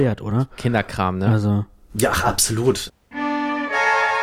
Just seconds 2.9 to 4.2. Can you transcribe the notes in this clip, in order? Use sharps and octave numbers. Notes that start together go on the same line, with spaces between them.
B3 D4 D5
A4 C#5 D#5 F5 G#5 A#5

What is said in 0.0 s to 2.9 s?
wert, oder? Kinderkram, ne? Also. Ja, absolut.